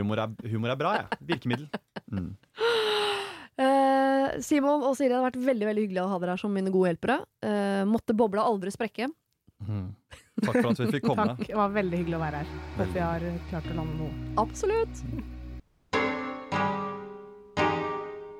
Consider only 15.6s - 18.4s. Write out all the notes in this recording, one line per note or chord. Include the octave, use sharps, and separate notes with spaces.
C4 D4 C#5 A5
G3 G#3 G4
G#3 D#4 G4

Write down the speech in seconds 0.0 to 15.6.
Humor er, humor er bra, jeg. Virkemiddel. Mm. Eh, Simon og Siri, det har vært veldig veldig hyggelig å ha dere her som mine gode hjelpere. Uh, måtte bobla aldri sprekke. Mm. Takk for at vi fikk komme. Takk, det var veldig hyggelig å være her. Håper vi har klart å lande noe. Absolutt.